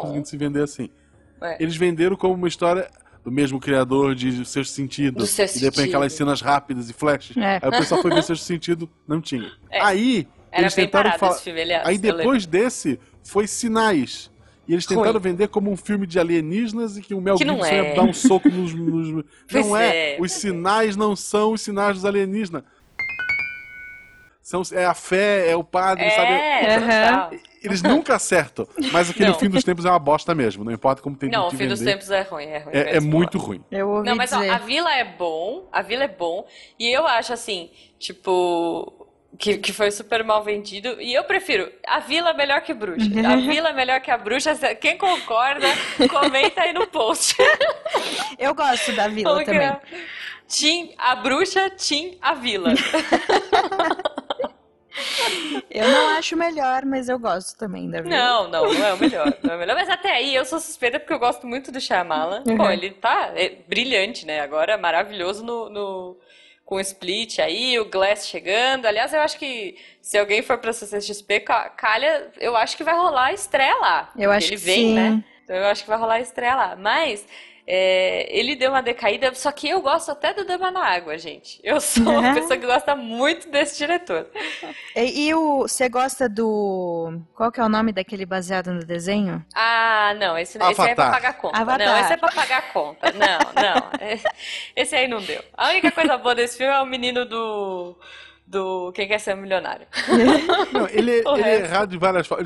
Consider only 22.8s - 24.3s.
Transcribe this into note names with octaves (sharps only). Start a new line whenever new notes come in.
C7
D#7
F#6
C#7
D7